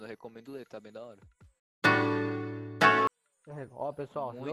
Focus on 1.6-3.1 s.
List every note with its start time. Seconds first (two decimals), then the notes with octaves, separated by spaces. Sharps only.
1.84 A2 G3 D4 F#4
2.81 A3 C#4 F#4 A4 C#5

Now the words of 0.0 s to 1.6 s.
Eu recomendo ler, tá bem da hora.